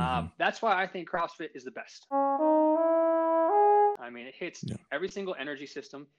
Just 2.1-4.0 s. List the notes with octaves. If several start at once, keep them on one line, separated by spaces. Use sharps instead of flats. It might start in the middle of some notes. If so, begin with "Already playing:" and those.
Already playing: C#4
D#4
E4
G#4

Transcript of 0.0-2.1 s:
Um, that's why I think CrossFit is the best.